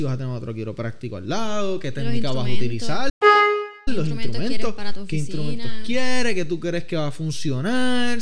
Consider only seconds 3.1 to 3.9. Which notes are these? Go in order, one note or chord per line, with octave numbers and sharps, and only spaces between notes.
G#4